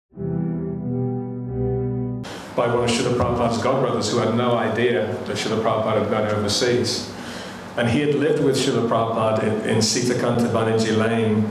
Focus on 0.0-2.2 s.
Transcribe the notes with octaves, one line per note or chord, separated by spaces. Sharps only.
E2 C3 E3 G3
B2 G3 B3
C2 B2 G3 B3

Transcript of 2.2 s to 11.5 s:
by one of Srila Prabhupada's godbrothers who had no idea that Srila Prabhupada had gone overseas. And he had lived with Srila Prabhupada in, in Sitakanta Banerjee Lane.